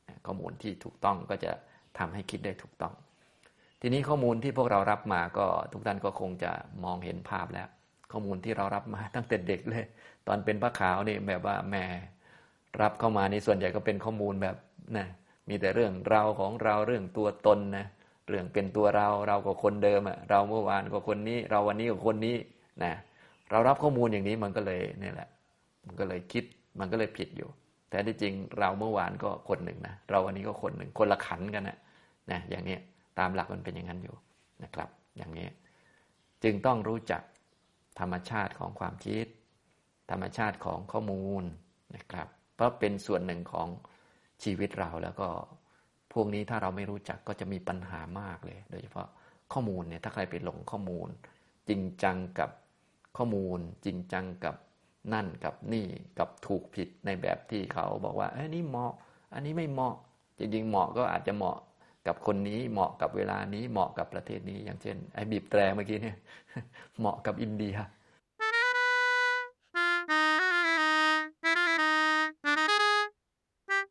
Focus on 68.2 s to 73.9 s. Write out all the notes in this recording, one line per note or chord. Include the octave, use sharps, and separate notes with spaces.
A4
A#4
B4
B4
F4
D#4
F#4
F4
E4
D#4
E4
F4
E4
D#4
D4
D#4
G#4
G#4
G4